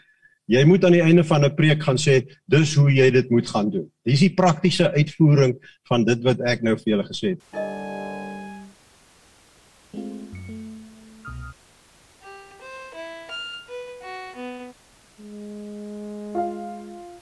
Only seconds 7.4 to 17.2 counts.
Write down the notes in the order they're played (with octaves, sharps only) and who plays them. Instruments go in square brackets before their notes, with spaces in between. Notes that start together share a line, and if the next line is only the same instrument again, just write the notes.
[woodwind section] D#2 D3 [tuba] G3 [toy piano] E4 A#4 D#5 [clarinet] G#5
[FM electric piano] G#3 A3 C4 F4
F#2 C#7
A3
C2 B2 D#6 F6
[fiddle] G4
C5
E4
F6
B4
F#4
B3
[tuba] G#3
[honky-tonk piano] F4 F5